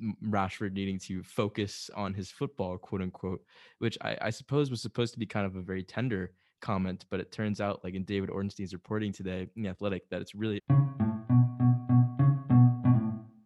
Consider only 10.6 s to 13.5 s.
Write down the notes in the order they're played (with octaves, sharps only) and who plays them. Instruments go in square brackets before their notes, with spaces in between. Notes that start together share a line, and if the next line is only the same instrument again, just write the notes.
[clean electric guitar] C#3
A2
B2
B2
B2
C#3
B2
B2
A2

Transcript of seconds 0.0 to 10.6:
Rashford needing to focus on his football, quote unquote, which I, I, suppose was supposed to be kind of a very tender comment, but it turns out, like in David Ornstein's reporting today in the Athletic, that it's really